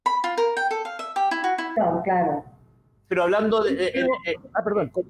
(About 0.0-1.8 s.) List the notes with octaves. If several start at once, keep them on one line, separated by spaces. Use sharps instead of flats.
B5
F4
A#4
G5
A4
F5
E5
G4
E4
F#4
E4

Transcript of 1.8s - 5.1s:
claro. Pero hablando de... Eh, eh, ah, perdón,